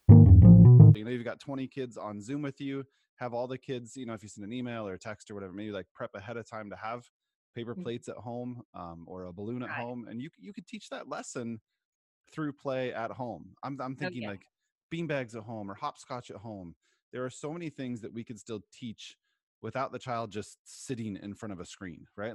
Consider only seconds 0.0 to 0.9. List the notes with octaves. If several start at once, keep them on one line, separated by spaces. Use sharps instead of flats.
G#2 D#3 A#3
E2 G2
A1 F3
B2
A2 D3 D#3